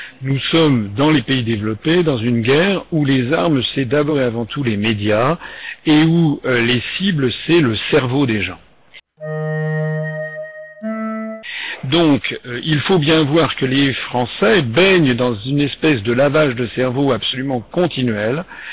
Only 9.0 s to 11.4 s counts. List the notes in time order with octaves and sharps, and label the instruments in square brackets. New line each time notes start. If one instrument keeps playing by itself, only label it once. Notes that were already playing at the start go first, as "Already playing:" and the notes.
[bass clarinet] D#3 [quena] D#5
[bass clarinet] A3 [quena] E5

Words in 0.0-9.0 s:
nous sommes dans les pays développés dans une guerre où les armes c'est d'abord et avant tout les médias et où les cibles c'est le cerveau des gens.